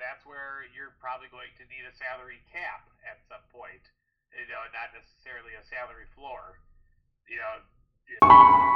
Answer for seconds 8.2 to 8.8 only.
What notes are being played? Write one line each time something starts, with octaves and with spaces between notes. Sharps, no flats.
C#6
B5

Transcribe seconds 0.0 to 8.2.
where you're probably going to need a salary cap at some point. You know, not necessarily a salary floor. You know,